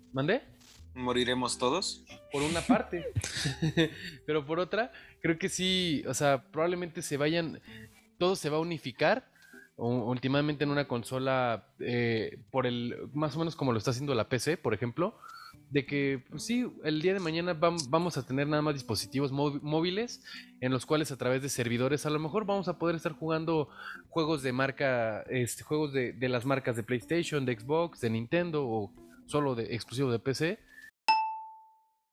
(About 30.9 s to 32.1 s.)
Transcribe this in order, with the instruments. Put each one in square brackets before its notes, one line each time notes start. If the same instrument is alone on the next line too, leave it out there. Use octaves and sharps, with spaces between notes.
[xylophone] A5